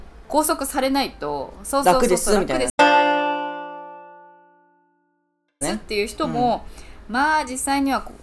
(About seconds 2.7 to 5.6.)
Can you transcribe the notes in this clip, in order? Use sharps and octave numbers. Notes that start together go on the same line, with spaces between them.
F3 D4